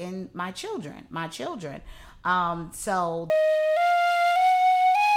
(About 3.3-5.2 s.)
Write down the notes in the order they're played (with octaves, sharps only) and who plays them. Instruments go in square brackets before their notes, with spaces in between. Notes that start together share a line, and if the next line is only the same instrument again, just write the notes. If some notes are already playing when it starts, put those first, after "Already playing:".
Already playing: [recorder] D#5
F5
F#5
G#5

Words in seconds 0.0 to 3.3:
and my children, my children. Um, so